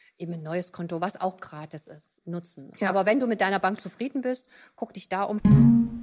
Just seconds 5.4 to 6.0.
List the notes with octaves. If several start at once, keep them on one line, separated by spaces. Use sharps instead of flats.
G#3
C#3
A#3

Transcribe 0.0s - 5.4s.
eben ein neues Konto, was auch gratis ist, nutzen. Ja. Aber wenn du mit deiner Bank zufrieden bist, guck dich da um.